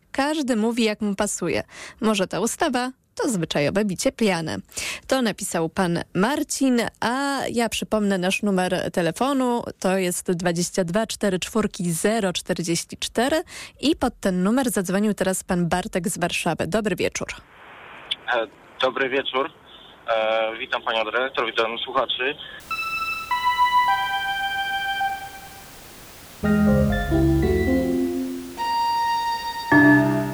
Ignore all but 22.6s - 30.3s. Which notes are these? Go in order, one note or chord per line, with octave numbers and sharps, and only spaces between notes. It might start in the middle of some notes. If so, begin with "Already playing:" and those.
E6
B5
G5
E2 G#3 D#5 G5 F6 A#6
C#2 C5 D5
G1 F5 A6
C#2 E4 G4
F2 A3 F#4 B6
C4 F4
A#5
C2 D4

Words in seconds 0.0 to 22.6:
Każdy mówi, jak mu pasuje. Może ta ustawa to zwyczajowe bicie piane. To napisał pan Marcin, a ja przypomnę nasz numer telefonu. To jest 22 44 044 i pod ten numer zadzwonił teraz pan Bartek z Warszawy. Dobry wieczór. E, Dobry wieczór. E, witam panią dyrektor, witam słuchaczy.